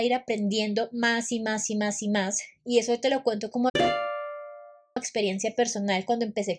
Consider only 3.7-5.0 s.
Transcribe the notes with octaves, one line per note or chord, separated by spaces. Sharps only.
D5 F5